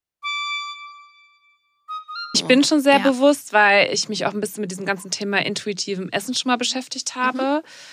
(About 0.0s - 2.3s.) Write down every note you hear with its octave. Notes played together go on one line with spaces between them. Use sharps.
D6
D#6
D#6
F6